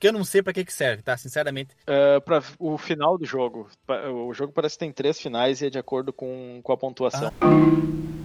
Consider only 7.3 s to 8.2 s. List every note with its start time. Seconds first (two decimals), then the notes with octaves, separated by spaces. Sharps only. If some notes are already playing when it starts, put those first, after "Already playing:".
7.41 D#3 F#3 A3 D4 F4
7.51 D#4
7.61 E4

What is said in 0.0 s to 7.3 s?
Que eu não sei pra que, que serve, tá? Sinceramente. É, pra o final do jogo. O jogo parece que tem três finais e é de acordo com, com a pontuação